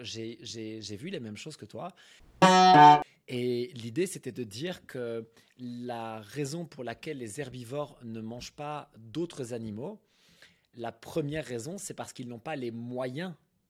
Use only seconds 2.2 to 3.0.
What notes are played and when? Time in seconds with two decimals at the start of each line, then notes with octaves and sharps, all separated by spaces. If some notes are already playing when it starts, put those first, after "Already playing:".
2.42 F#3
2.74 D3